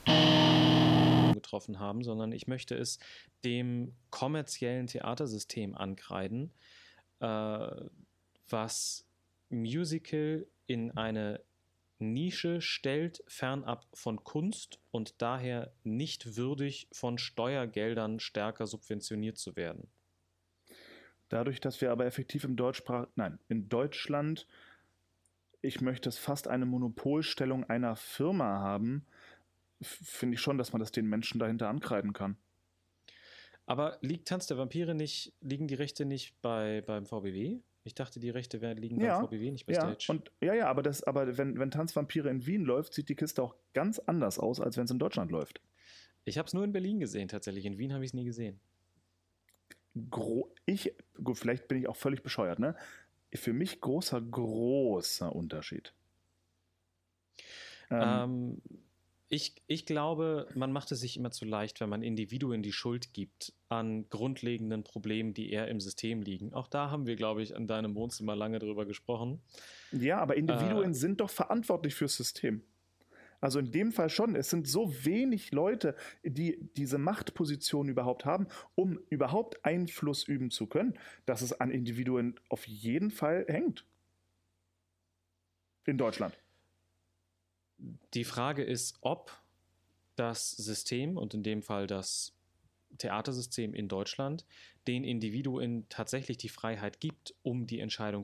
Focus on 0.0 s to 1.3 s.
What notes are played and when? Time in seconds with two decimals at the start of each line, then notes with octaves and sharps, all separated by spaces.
0.08 B2 E3 D#4 D#5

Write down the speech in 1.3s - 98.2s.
getroffen haben, sondern ich möchte es dem kommerziellen Theatersystem ankreiden, äh, was Musical in eine Nische stellt, fernab von Kunst und daher nicht würdig von Steuergeldern stärker subventioniert zu werden. Dadurch, dass wir aber effektiv im Deutschsprach, nein, in Deutschland ich möchte es fast eine Monopolstellung einer Firma haben, finde ich schon, dass man das den Menschen dahinter ankreiden kann. Aber liegt Tanz der Vampire nicht, liegen die Rechte nicht bei, beim VBW? Ich dachte, die Rechte liegen ja, beim VBW, nicht bei ja, Stage. Und, ja, ja, aber, das, aber wenn, wenn Tanzvampire in Wien läuft, sieht die Kiste auch ganz anders aus, als wenn es in Deutschland läuft. Ich habe es nur in Berlin gesehen, tatsächlich. In Wien habe ich es nie gesehen. Gro ich, gut, vielleicht bin ich auch völlig bescheuert, ne? Für mich großer, großer Unterschied. Ähm, ähm, ich, ich glaube, man macht es sich immer zu leicht, wenn man Individuen die Schuld gibt an grundlegenden Problemen, die eher im System liegen. Auch da haben wir, glaube ich, an deinem Wohnzimmer lange drüber gesprochen. Ja, aber Individuen äh, sind doch verantwortlich fürs System. Also in dem Fall schon. Es sind so wenig Leute, die diese Machtposition überhaupt haben, um überhaupt Einfluss üben zu können, dass es an Individuen auf jeden Fall hängt. In Deutschland. Die Frage ist, ob das System und in dem Fall das Theatersystem in Deutschland den Individuen tatsächlich die Freiheit gibt, um die Entscheidung